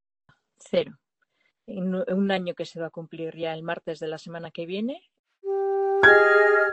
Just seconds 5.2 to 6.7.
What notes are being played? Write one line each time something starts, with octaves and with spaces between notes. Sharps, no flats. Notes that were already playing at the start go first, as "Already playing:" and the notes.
G4
G#4 D#5 F6 G#6